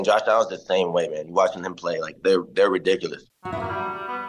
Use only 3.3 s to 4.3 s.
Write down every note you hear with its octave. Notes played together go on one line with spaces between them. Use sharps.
F#3 F#4
B3 E4
A#3 F#4
G3
G3
B3